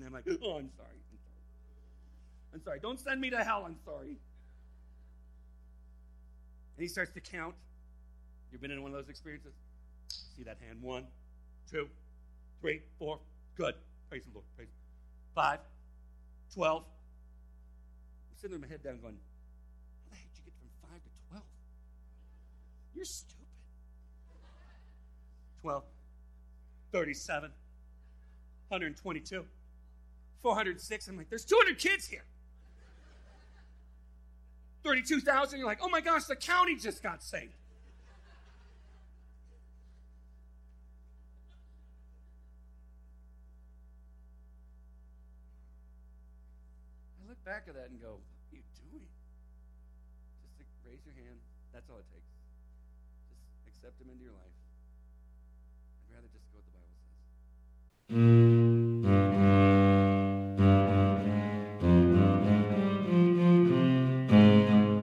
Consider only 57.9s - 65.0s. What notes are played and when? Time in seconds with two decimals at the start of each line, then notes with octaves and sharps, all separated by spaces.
58.11 A#2
59.04 G2
59.34 G2
60.58 G2
60.89 G2
61.20 G#2
61.81 F2
62.12 G2
62.43 G#2
62.74 G3
63.05 F3
63.36 F3
63.67 C3
64.29 G#2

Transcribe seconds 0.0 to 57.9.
I'm like, Oh, I'm sorry. I'm sorry. I'm sorry. Don't send me to hell. I'm sorry. And he starts to count. You've been in one of those experiences? See that hand? One, two, three, four. Good. Praise the Lord. Praise. Five, twelve. I'm sitting with my head down going, You're stupid. 12, 37, 122, 406. I'm like, there's 200 kids here. 32,000, you're like, oh my gosh, the county just got saved. I look back at that and go, what are you doing? Just raise your hand. That's all it takes. Accept him into your life. I'd rather just go what the Bible says.